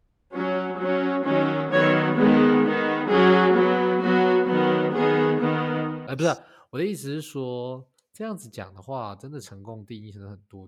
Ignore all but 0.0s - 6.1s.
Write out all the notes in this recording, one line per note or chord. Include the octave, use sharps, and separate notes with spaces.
F#3 C#4
F#3 C#4
D#3 F#3 C#4
D#3 F#3 B3 C#5
D#3 G#3 B3
D#3 B3
F#3 C#4 G#4
F#3 B3
F#3 B3 F#4
D#3 F#3 B3
D#3 B3 G#4
D#3 B3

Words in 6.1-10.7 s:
哎，不是我的意思是说，这样子讲的话，真的成功定义真的很多。